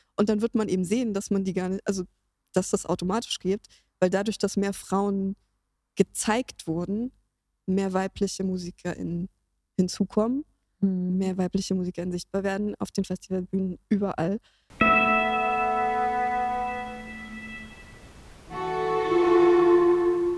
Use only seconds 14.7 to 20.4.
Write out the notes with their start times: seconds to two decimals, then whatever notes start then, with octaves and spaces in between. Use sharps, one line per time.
14.81 A3 B3 E5
18.52 E3 F#4 A4
19.09 F4